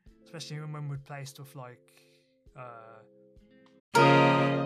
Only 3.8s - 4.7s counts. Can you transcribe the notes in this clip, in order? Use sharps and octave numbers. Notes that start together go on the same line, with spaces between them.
C#3 F3 A#3 A#4 D#5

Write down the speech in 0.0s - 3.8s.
especially when when we'd play stuff like. Uh,